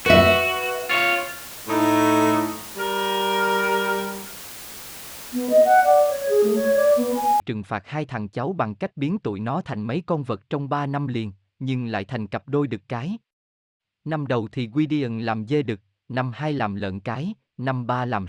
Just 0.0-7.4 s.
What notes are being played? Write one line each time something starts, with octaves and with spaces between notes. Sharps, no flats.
F#4 B4 E5
F4 C#5
A2 A3 D#4
G3 A#4
B3
D#5
F#5
D5
C#5
G#4
A3
C#5
D5
B3
G#5